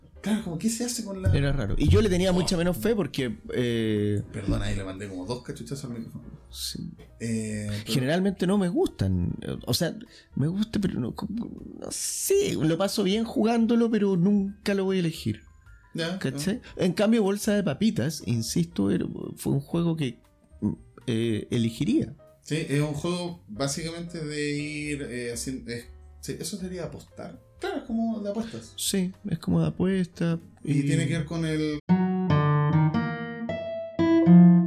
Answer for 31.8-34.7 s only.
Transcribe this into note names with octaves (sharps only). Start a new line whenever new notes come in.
F#3
D3
D#3
A#3
E5
E4
F3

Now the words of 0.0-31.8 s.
Claro, como qué se hace con la. Era raro. Y yo le tenía mucha menos fe porque eh, Perdona, ahí le mandé como dos cachuchazos al micrófono. sí, Eh, pero- generalmente no me gustan. O sea, me gusta, pero no, no sé. Lo paso bien jugándolo, pero nunca lo voy a elegir. ya, ¿Cachai? En cambio, Bolsa de Papitas, insisto, fue un juego que mm, eh, elegiría. Sí, es un juego básicamente de ir eh, haciendo. Sí, eso sería apostar. Claro, es como de apuestas. Sí, es como de apuesta. Y, tiene que ver con el.